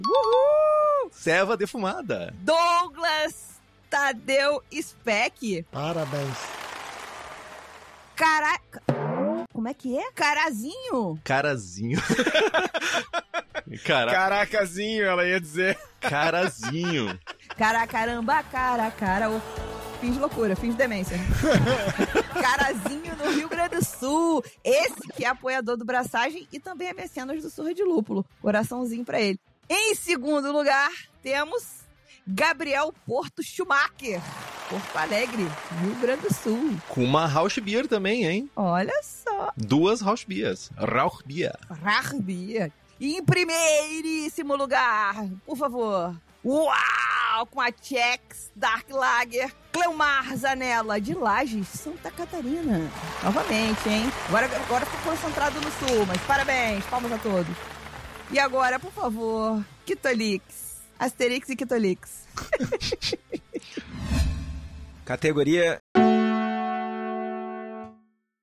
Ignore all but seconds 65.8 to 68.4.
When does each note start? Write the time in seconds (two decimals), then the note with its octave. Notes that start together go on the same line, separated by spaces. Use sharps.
65.95 A3 F#4